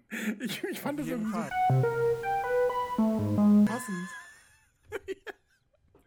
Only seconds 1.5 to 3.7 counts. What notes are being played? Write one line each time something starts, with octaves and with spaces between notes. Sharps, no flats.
F#5
C3
A#4
G5
B4
B5
A3
G#2
G#3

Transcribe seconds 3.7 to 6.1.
so passend.